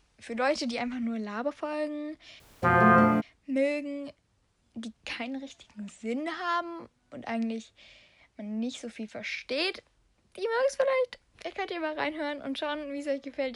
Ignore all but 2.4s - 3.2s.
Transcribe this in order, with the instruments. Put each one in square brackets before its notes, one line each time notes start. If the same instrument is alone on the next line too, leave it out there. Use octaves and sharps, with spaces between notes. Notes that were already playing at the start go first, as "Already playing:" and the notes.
[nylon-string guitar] B2 [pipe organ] F3
[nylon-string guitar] A3
D4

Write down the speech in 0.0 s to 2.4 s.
für Leute, die einfach nur Laberfolgen